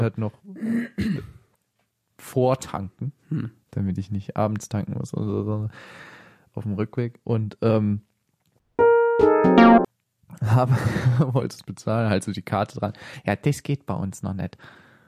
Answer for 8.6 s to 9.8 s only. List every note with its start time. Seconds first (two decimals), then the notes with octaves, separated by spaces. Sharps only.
8.79 A#4
9.19 D#4 G#4 A4
9.44 F#3 C4
9.58 A#3 F4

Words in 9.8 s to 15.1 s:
habe, wollte es bezahlen, halt so die Karte dran. Ja, das geht bei uns noch nicht.